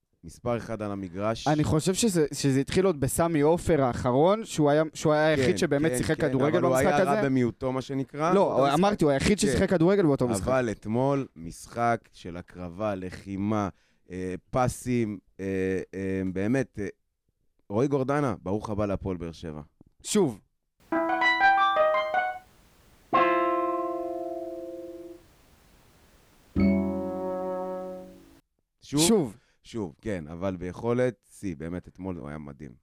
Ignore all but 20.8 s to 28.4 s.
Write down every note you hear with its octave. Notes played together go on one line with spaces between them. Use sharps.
E4
F#5
B5
G5
D6
D#5
C6
F#5
E4 F4 C5
F2 F#3 G3 C#4 E4 C#7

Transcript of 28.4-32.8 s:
שוב? שוב. שוב, כן, אבל ביכולת שיא, באמת, אתמול הוא היה מדהים.